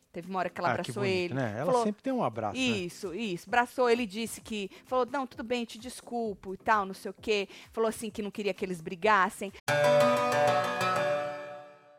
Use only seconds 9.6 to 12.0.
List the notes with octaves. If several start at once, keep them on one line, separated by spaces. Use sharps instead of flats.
D3
B3
B3
B3
D3
F#3
B3
F#3
D3